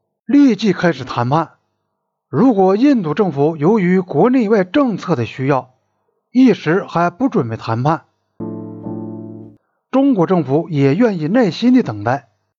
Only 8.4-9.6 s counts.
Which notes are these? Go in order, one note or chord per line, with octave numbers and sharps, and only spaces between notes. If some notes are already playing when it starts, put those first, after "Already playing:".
Already playing: A2 F3 A3 D4 F4
A2 F3 A3 D4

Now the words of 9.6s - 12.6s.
中国政府也愿意耐心的等待。